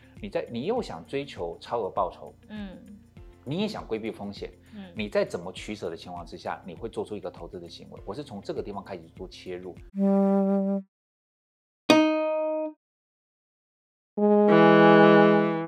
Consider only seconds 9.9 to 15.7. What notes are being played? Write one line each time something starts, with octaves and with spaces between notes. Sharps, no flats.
G3
D#4
G#3
E3